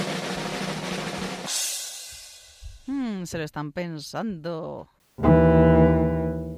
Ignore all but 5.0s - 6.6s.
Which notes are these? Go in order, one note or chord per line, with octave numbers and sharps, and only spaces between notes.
D#2 E3